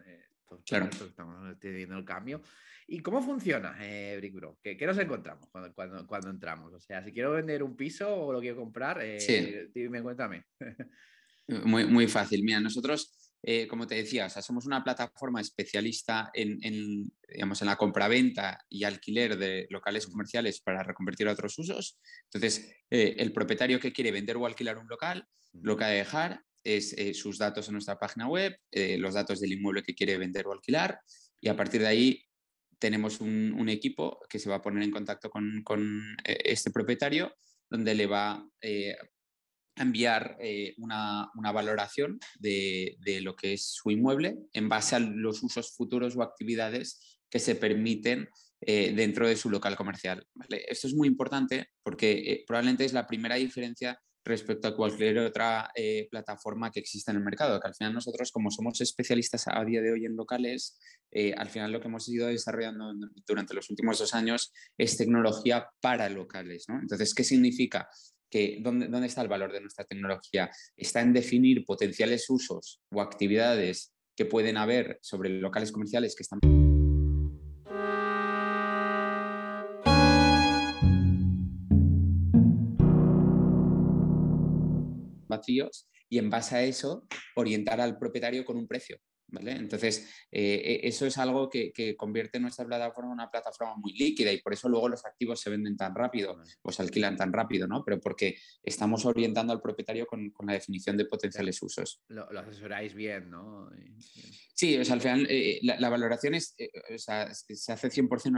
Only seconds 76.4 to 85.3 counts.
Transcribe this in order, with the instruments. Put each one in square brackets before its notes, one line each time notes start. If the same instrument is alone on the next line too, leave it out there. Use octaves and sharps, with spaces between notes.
[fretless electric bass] D2
[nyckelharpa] G#3 G4
[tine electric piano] D#2 [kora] C#4 [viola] D4 B4 [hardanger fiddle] G#5
[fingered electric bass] F1 C2 F#2 C#4
F2 D3 G#3 C#4
A2 E3 F3 A#3
D#1 B2 D#3 F#3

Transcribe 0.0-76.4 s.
Eh, claro. estamos teniendo el cambio. ¿Y cómo funciona eh? ¿Qué, ¿Qué, nos encontramos cuando, cuando, cuando, entramos? O sea, si quiero vender un piso o lo quiero comprar, eh, dime, cuéntame. muy, muy fácil. Mira, nosotros eh, como te decía, somos una plataforma especialista en, digamos, en la compraventa y alquiler de locales comerciales para reconvertir a otros usos. Entonces, eh, el propietario que quiere vender o alquilar un local, lo que ha de dejar es eh, sus datos en nuestra página web, los datos del inmueble que quiere vender o alquilar, y a partir de ahí tenemos un, equipo que se va a poner en contacto con, con este propietario, donde le va enviar eh, una, valoración de, lo que es su inmueble en base a los usos futuros o actividades que se permiten eh, dentro de su local comercial. Esto es muy importante porque eh, probablemente es la primera diferencia respecto a cualquier otra plataforma que exista en el mercado, al final nosotros como somos especialistas a día de hoy en locales, al final lo que hemos ido desarrollando durante los últimos dos años es tecnología para locales. Entonces, ¿qué significa? Que ¿dónde, dónde está el valor de nuestra tecnología? Está en definir potenciales usos o actividades que pueden haber sobre locales comerciales que están